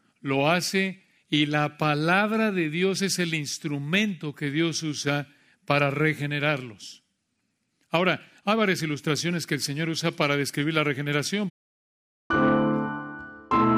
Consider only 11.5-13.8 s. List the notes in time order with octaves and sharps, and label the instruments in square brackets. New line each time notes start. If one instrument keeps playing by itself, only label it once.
[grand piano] D3 A3 C4 E4 D6 F#6
B2 A3 E4 C6 E6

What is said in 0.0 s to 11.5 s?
lo hace y la palabra de Dios es el instrumento que Dios usa para regenerarlos. Ahora, hay varias ilustraciones que el Señor usa para describir la regeneración.